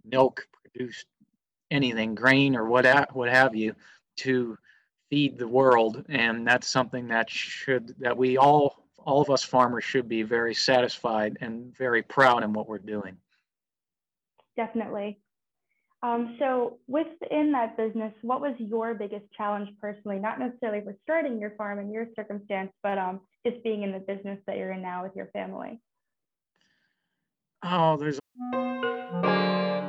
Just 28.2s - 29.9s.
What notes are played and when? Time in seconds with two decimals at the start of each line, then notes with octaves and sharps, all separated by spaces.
28.37 B3
28.53 C5
28.83 A#4 F#5
29.10 F3
29.23 D3 F#3 A#3 F#4 G#4 C5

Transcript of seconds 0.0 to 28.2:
milk, produced anything, grain or what what have you, to feed the world, and that's something that should that we all all of us farmers should be very satisfied and very proud in what we're doing. Definitely. Um, so within that business, what was your biggest challenge personally, not necessarily for starting your farm in your circumstance, but um, just being in the business that you're in now with your family? Oh, there's